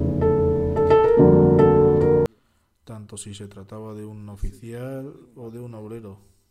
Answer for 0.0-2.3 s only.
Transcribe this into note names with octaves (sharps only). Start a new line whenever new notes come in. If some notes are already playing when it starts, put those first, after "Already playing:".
Already playing: F1 E2 C#3
A4
A4
A4
A#4
G1 F2 D3 F#3 A#3
A4
A#4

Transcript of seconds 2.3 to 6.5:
tanto si se trataba de un oficial o de un obrero.